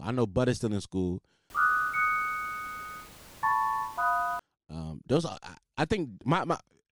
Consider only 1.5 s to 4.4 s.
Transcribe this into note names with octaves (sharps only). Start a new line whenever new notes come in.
D6 D#6 F6 F#6
D#6 F#6 C#7
A5 B5 C#6 A6
F5 B5 D#6 F#6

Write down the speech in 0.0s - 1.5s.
I know Butter's still in school.